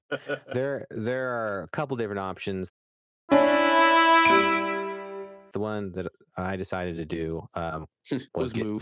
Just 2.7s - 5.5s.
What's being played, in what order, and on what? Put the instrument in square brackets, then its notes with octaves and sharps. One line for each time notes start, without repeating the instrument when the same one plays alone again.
[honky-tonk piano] C#4 D4 [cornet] E4
[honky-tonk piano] G3 D7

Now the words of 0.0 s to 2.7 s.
there there are a couple different options.